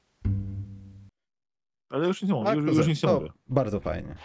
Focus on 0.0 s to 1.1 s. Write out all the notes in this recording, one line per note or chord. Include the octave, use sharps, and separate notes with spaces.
G2